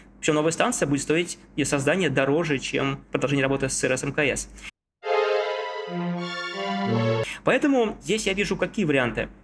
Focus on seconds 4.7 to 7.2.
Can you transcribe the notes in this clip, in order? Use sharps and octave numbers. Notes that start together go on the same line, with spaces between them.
G#4 A4 C5 D#5 F5
B5
F3
C#6 F6 A6
G3 F5 B5
A#2 A4 C#5